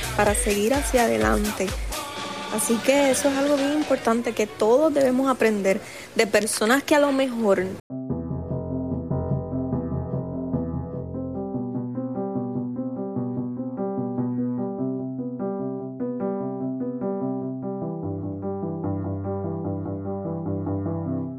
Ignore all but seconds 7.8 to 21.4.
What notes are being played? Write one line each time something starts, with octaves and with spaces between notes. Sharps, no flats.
C3
E2
F1
F1
C3
E2
F1
F1
C3
E2
F1
F1
C3
E2
F1
F1
C4
G3
B2
B2
C4
G3
B2
B2
C4
G3
B2
B2
C4
G3
B2
B2
B3
G3
C3
C3
B3
G3
C3
C3
B3
G3
C3
C3
B3
G3
C3
C3
G3
E3
G2
G2
G3
E3
G2
G2
G3
E3
G2
G2
G3
E3
G2
G2
E3
C3